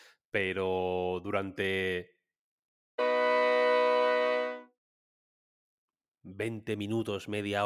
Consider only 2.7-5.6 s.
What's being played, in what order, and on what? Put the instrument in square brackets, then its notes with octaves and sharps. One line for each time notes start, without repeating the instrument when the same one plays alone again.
[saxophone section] B3 D#4 F#4 B4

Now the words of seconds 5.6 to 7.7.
20 minutos, media